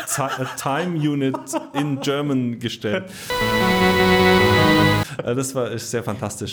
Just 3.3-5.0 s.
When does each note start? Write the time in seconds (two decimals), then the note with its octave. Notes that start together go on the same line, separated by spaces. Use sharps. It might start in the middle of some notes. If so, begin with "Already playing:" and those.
Already playing: B4
3.41 A2
3.61 F#3
3.81 F#2
3.99 F#3
4.19 F#2
4.39 G#2
4.58 D#3
4.78 G#2